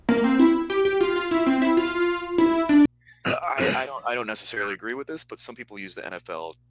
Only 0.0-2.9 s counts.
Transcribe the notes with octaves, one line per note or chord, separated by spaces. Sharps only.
A#3
C4
E4
G4
G4
F4
F4
E4
C4
E4
F4
E4
D4